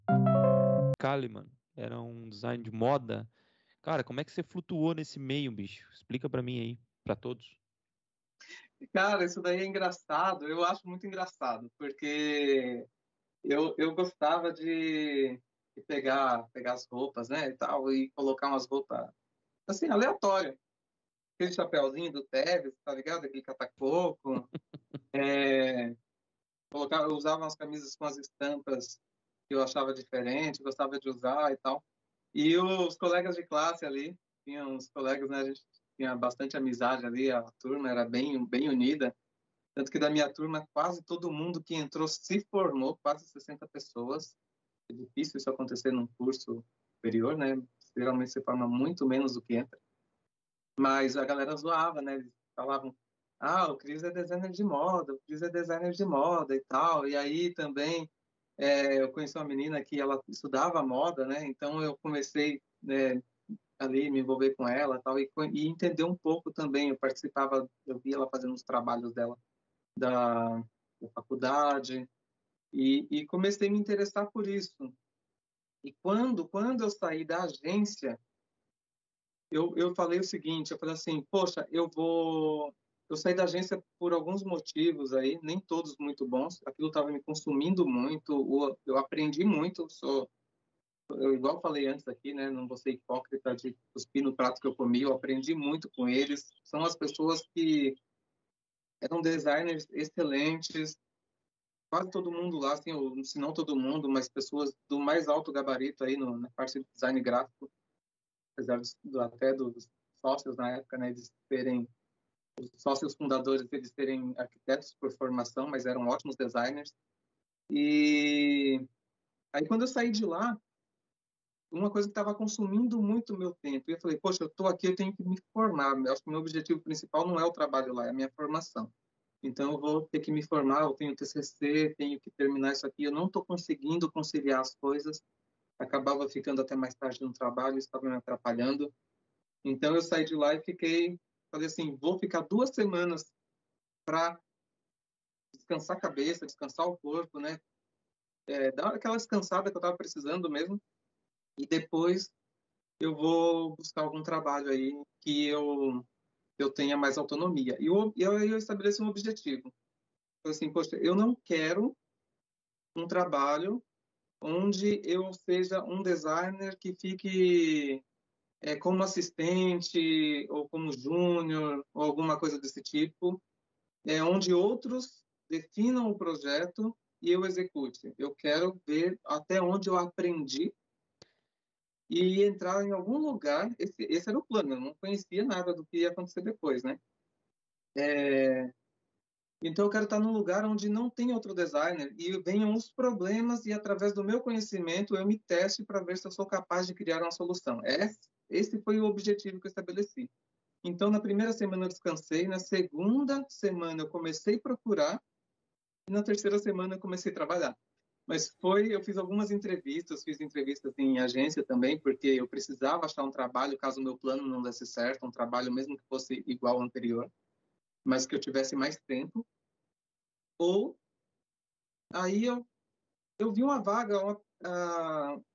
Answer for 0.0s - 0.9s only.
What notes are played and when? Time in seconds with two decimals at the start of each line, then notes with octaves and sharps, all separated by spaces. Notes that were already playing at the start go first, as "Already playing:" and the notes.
0.08 C3 G3 F5
0.26 E5
0.35 C#5
0.44 C5
0.78 C#3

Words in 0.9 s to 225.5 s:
Kalimann. Era um design de moda. Cara, como é que você flutuou nesse meio, bicho? Explica para mim aí, para todos. Cara, isso daí é engraçado. Eu acho muito engraçado, porque eu, eu gostava de, de pegar, pegar as roupas, né, e tal, e colocar umas roupas assim, aleatória. Aquele chapéuzinho do Tevez, tá ligado? Aquele catacoco. é, colocar, eu usava umas camisas com as estampas que eu achava diferente, gostava de usar e tal. E os colegas de classe ali, tinha uns colegas, né? A gente tinha bastante amizade ali, a turma era bem, bem unida. Tanto que da minha turma, quase todo mundo que entrou se formou, quase 60 pessoas. É difícil isso acontecer num curso superior, né? geralmente se forma muito menos do que entra. Mas a galera zoava, né? Eles falavam, ah, o Cris é designer de moda, o Cris é designer de moda e tal. E aí também é, eu conheci uma menina que ela estudava moda, né? Então eu comecei né, ali me envolver com ela tal e, e entender um pouco também. Eu participava, eu via ela fazendo os trabalhos dela da, da faculdade e, e comecei a me interessar por isso. E quando, quando eu saí da agência, eu, eu falei o seguinte, eu falei assim, poxa, eu vou... Eu saí da agência por alguns motivos aí, nem todos muito bons. Aquilo estava me consumindo muito, eu aprendi muito, sou... Eu, igual falei antes aqui, né? Não vou ser hipócrita de cuspir no prato que eu comi, eu aprendi muito com eles. São as pessoas que eram designers excelentes, quase todo mundo lá, assim, ou, se não todo mundo, mas pessoas do mais alto gabarito aí no, na parte de design gráfico, apesar do, até dos sócios na época, né, eles terem os sócios fundadores eles terem arquitetos por formação, mas eram ótimos designers. E aí quando eu saí de lá, uma coisa que estava consumindo muito meu tempo, eu falei, poxa, eu estou aqui, eu tenho que me formar. Eu acho que o meu objetivo principal não é o trabalho lá, é a minha formação. Então, eu vou ter que me formar, eu tenho TCC, tenho que terminar isso aqui. Eu não estou conseguindo conciliar as coisas. Acabava ficando até mais tarde no trabalho, estava me atrapalhando. Então, eu saí de lá e fiquei, falei assim, vou ficar duas semanas para descansar a cabeça, descansar o corpo, né? É, dar aquela descansada que eu estava precisando mesmo. E depois eu vou buscar algum trabalho aí que eu eu tenha mais autonomia. E eu, eu, eu estabeleço um objetivo. Assim, poxa, eu não quero um trabalho onde eu seja um designer que fique é, como assistente ou como júnior ou alguma coisa desse tipo, é onde outros definam o projeto e eu execute. Eu quero ver até onde eu aprendi e entrar em algum lugar. Esse, esse era o plano, eu não conhecia nada do que ia acontecer depois, né? É, então eu quero estar num lugar onde não tem outro designer e venham os problemas e através do meu conhecimento eu me teste para ver se eu sou capaz de criar uma solução. Esse, esse foi o objetivo que eu estabeleci. Então na primeira semana eu descansei, na segunda semana eu comecei a procurar e na terceira semana eu comecei a trabalhar. Mas foi, eu fiz algumas entrevistas, fiz entrevistas em agência também, porque eu precisava achar um trabalho caso o meu plano não desse certo, um trabalho mesmo que fosse igual ao anterior, mas que eu tivesse mais tempo. Ou aí eu eu vi uma vaga, uma, uh,